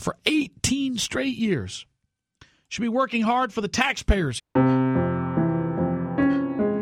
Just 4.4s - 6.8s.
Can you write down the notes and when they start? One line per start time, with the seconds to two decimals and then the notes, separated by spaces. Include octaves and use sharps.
4.55 C3
4.95 F2
5.37 E3
5.78 F2
6.18 C#4
6.59 G#3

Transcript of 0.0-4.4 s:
for 18 straight years, should be working hard for the taxpayers